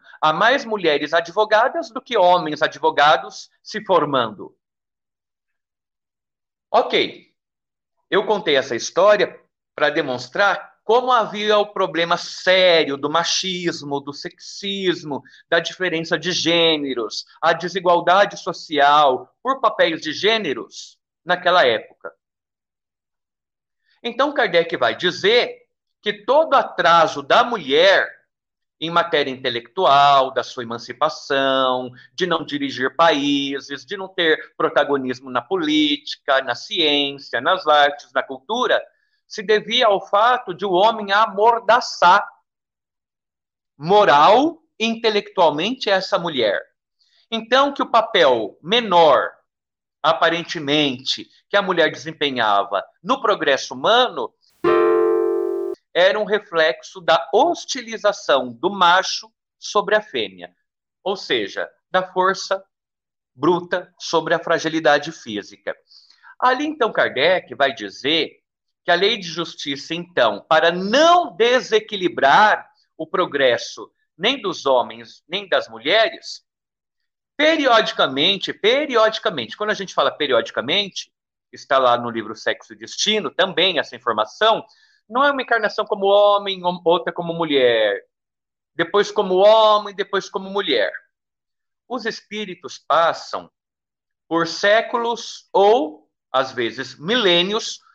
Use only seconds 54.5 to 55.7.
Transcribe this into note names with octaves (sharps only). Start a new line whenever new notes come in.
F4 G4 A4 D#5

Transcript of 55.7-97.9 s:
era um reflexo da hostilização do macho sobre a fêmea, ou seja, da força bruta sobre a fragilidade física. Ali, então, Kardec vai dizer que a lei de justiça, então, para não desequilibrar o progresso nem dos homens nem das mulheres, periodicamente, periodicamente, quando a gente fala periodicamente, está lá no livro Sexo e Destino, também essa informação, não é uma encarnação como homem, outra como mulher, depois como homem, depois como mulher. Os espíritos passam por séculos ou, às vezes, milênios